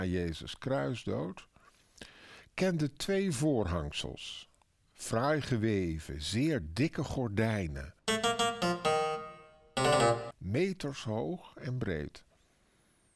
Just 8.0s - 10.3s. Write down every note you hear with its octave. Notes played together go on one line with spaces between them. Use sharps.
A3
A#3
A#3
F3
D#3
C3
D3
C3
A#2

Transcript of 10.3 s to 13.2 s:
meters hoog en breed.